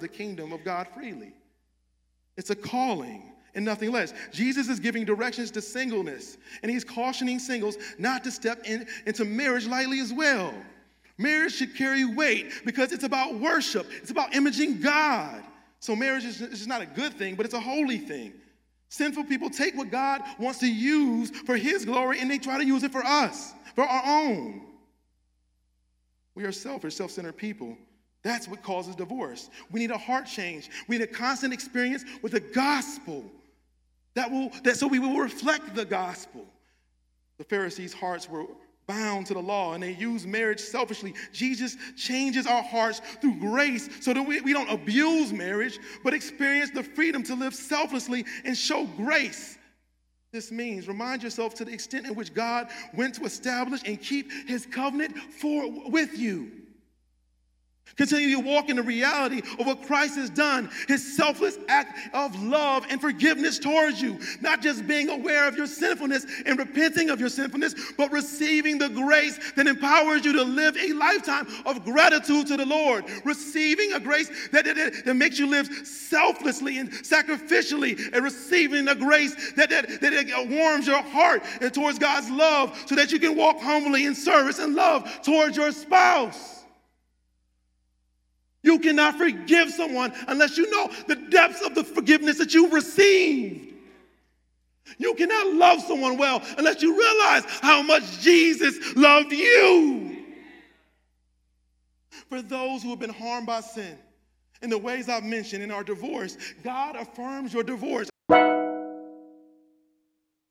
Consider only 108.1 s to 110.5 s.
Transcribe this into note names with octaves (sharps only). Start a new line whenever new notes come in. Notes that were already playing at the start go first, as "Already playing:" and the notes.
D#4 B4 E5 F#5